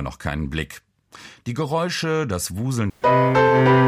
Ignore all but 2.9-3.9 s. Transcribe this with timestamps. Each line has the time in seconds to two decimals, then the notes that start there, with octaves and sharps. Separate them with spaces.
3.04 C3 B4 D#5
3.35 A4 C5
3.50 C3
3.66 G4 B4